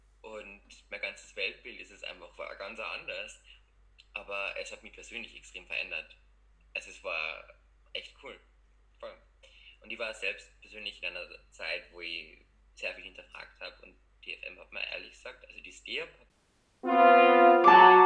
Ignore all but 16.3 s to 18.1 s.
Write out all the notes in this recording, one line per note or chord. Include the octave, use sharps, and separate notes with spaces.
B3 C4 F4
F#3 A5 D6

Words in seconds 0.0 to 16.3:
und mein ganzes Weltbild ist es einfach war ganz anders. aber es hat mich persönlich extrem verändert. Also es war echt cool. Voll. Und ich war selbst persönlich in einer Zeit, wo ich sehr viel hinterfragt habe und die FM hat mir ehrlich gesagt, also die STEAP hat